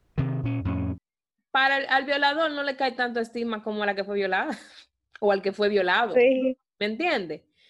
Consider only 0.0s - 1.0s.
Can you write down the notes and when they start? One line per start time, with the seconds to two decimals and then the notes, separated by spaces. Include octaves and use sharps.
0.18 C3 D#3
0.43 A#2 C#4
0.65 F2 A2 C#4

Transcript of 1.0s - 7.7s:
para el, al violador no le cae tanto estigma como a la que fue violada o al que fue violado. Sí, ¿Me entiendes?